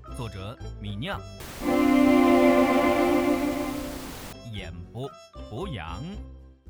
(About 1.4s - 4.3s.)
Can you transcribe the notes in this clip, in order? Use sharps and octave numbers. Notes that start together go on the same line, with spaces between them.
C4 D4 F4